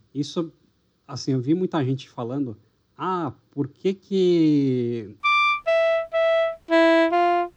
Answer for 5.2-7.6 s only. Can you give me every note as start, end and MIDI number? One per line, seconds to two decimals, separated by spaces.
5.24 5.55 86
5.67 6.00 76
6.13 6.50 76
6.71 7.06 64
7.12 7.43 65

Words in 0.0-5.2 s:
isso, assim, eu vi muita gente falando, ah, por que que